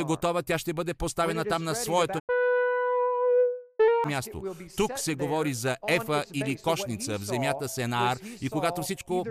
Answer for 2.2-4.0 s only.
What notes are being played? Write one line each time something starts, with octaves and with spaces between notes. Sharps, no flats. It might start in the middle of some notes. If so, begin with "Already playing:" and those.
B4
A4
A#4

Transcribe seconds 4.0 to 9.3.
място. Тук се говори за ефа или кошница в земята Сенаар и когато всичко